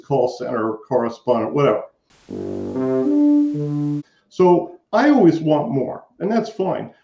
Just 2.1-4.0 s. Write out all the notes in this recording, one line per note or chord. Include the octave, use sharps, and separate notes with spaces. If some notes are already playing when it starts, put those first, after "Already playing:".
G1
C3
D4
D3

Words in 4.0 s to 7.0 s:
So I always want more, and that's fine.